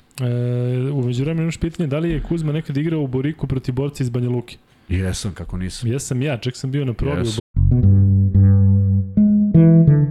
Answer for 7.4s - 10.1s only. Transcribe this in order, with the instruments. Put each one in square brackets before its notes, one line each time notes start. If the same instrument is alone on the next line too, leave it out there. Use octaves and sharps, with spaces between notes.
[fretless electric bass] F#1
B2
G2
G2
G#3
E3
D3